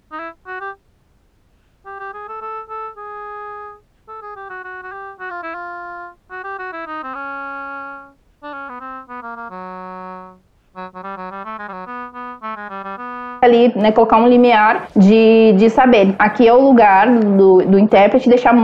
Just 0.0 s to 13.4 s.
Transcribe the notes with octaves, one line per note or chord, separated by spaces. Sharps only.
D#4
E4
F#4
G4
G4
G4
G#4
A4
A4
A4
G#4
A4
G#4
G4
F#4
F#4
F#4
G4
F#4
F4
E4
F4
F#4
G4
F#4
E4
D#4
C4
C#4
D4
C#4
B3
C4
B3
A#3
A#3
F#3
F#3
F#3
G3
F#3
G3
A3
G#3
G3
F#3
B3
B3
A3
G#3
G3
G3
B3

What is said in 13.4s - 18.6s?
ali né, colocar um limiar de, de saber aqui é o lugar do, do intérprete, deixar,